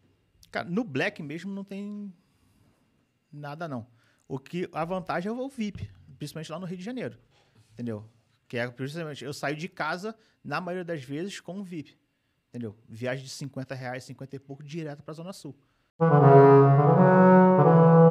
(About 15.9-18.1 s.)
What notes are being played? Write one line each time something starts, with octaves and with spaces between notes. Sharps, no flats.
E3
D3
C#3
D3
E3
F#3
D3
E3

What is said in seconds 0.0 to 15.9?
Cara, no Black mesmo não tem nada, não. O que a vantagem é o VIP, principalmente lá no Rio de Janeiro. Entendeu? Que é precisamente, eu saio de casa, na maioria das vezes, com um VIP. Entendeu? Viagem de 50 reais, 50 e pouco, direto para a Zona Sul.